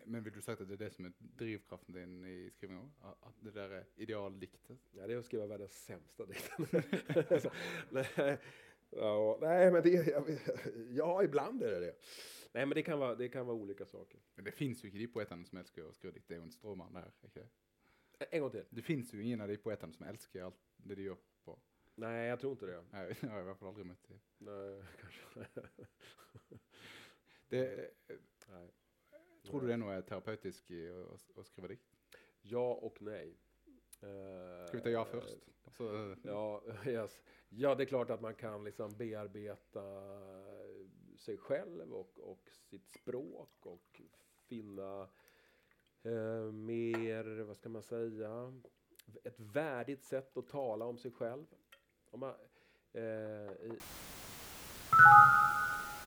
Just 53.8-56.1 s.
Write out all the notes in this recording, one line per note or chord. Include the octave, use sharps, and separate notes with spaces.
E6
F#6
G#5
D#6
F6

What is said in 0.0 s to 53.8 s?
men vill du sagt att det är det som är drivkraften din i skrivningen? Att det där är idealdiktet? Ja, det är att skriva världens sämsta dikt. Nej, ja, nej, men det, jag, ja, ibland är det det. Nej, men det kan vara, det kan vara olika saker. Men det finns ju inte som elsker å skrive dikt. Det er jo en stråmann der. ikke det? En gång till. Det finns ju ingen av poetene som elsker alt det de gjør på. Nej, jag tror inte det. Jeg, jeg har i hvert fall aldri møtt dem. Nej, kanske. Det, Nej. tror du det noe terapeutisk i å, å- å skrive dikt? Ja och nej. Eh, Ska vi ta ja först? Så, Ja, yes. ja, det är klart att man kan liksom bearbeta sig själv och, och sitt språk och finna eh, mer, vad ska man säga, ett värdigt sätt att tala om sig själv om man, eh, i,